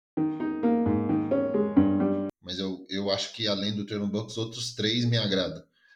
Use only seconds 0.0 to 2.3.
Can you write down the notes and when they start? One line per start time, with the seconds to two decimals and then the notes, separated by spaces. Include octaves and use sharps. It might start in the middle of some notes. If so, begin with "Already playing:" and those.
0.17 D#3
0.40 D#4
0.63 A#3
0.86 G#2
1.09 D#3
1.31 C#4
1.54 G#3
1.76 G2
2.00 G3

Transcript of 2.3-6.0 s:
Mas eu, eu acho que além do Traylon Burks, outros três me agradam.